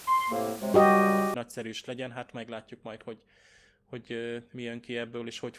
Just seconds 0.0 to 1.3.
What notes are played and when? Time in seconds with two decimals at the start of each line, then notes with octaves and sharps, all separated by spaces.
0.07 C6
0.30 A2 C3 A#3
0.61 C3 F#3 G#3
0.74 C#2 G3 F#4 G4 D#5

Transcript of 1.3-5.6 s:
nagyszerű is legyen, hát meglátjuk majd, hogy hogy mi jön ki ebből, és hogy,